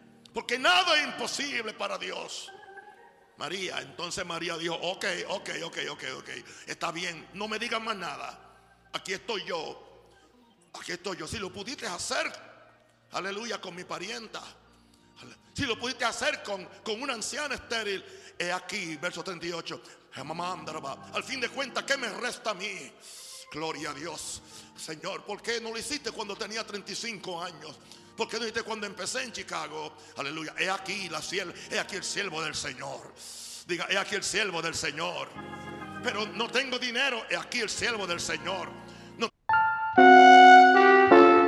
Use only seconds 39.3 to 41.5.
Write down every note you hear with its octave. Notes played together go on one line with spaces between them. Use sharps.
A5 F6
C4 F#4 F5 F#5
G4
C#4 F4 A4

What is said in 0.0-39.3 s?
Porque nada es imposible para Dios. María. Entonces María dijo, ok, ok, ok, ok, ok. Está bien, no me digan más nada. Aquí estoy yo. Aquí estoy yo. Si lo pudiste hacer, aleluya, con mi parienta. Si lo pudiste hacer con, con una anciana estéril, he aquí, verso 38. Al fin de cuentas, ¿qué me resta a mí? Gloria a Dios. Señor, ¿por qué no lo hiciste cuando tenía 35 años? Porque dijiste cuando empecé en Chicago, aleluya, he aquí la cielo, he aquí el siervo del Señor. Diga, he aquí el siervo del Señor. Pero no tengo dinero, he aquí el siervo del Señor. No